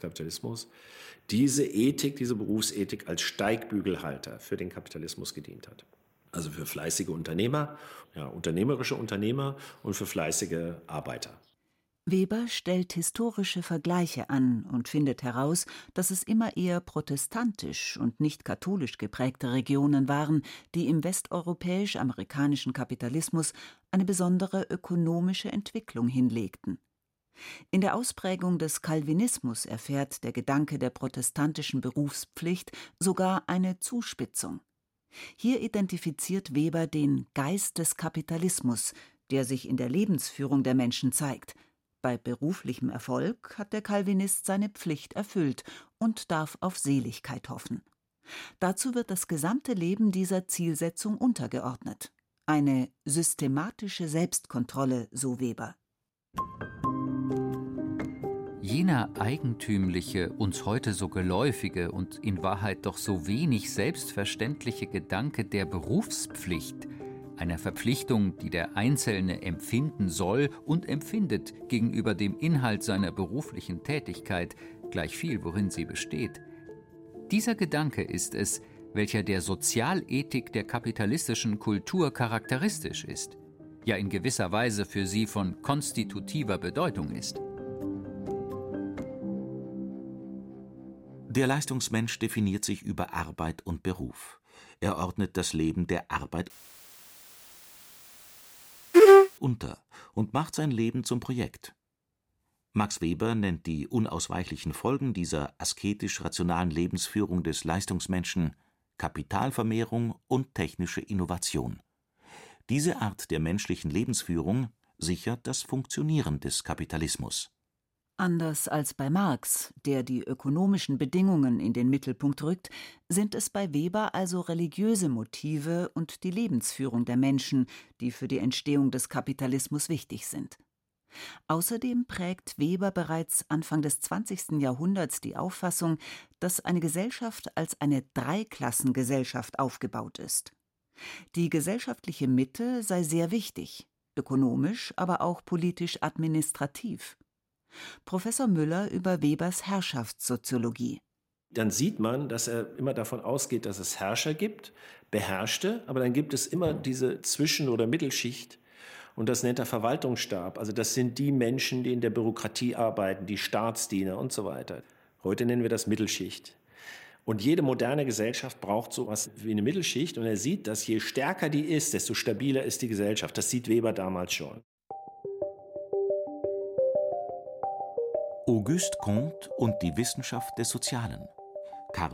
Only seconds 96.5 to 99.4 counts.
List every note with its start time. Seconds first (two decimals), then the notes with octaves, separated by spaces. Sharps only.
98.95 F4
99.01 A4
99.06 G4